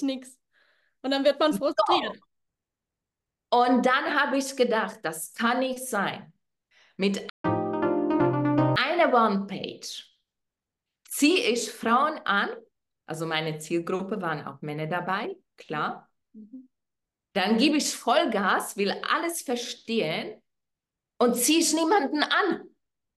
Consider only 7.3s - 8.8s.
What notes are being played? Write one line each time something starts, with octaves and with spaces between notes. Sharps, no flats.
A2 F3 D#4 G4
D#4
A2 F3 D4 F4
D#4
C3 F3 D4 F4
D4
D4
C3 C4 D#4